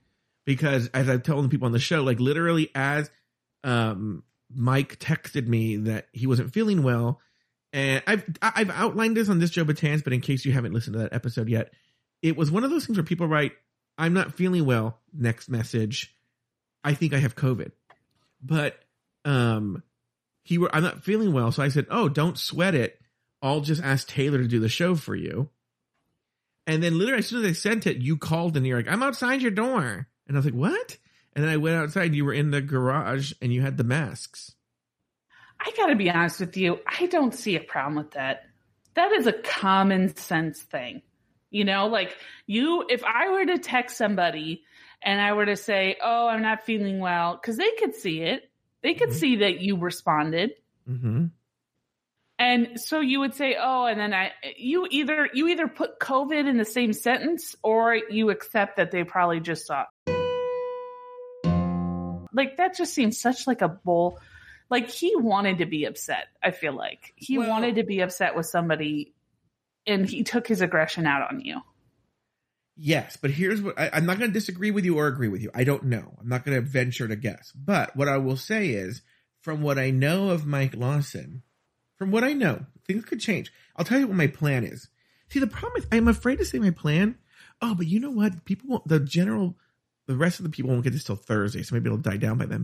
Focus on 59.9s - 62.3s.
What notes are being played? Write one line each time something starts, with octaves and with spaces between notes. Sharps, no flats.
B4
F2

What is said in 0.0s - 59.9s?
because as I've told the people on the show, like literally as, um, Mike texted me that he wasn't feeling well, and I've, I've outlined this on this Joe Betance, but in case you haven't listened to that episode yet, it was one of those things where people write, I'm not feeling well. Next message. I think I have COVID, but, um, he were, I'm not feeling well. So I said, Oh, don't sweat it. I'll just ask Taylor to do the show for you. And then literally as soon as I sent it, you called and you're like, I'm outside your door. And I was like, what? And then I went outside you were in the garage and you had the masks. I got to be honest with you. I don't see a problem with that. That is a common sense thing. You know, like you, if I were to text somebody and I were to say, Oh, I'm not feeling well, because they could see it. They could mm-hmm. see that you responded. Mm-hmm. And so you would say, "Oh," and then I, you either you either put COVID in the same sentence, or you accept that they probably just saw.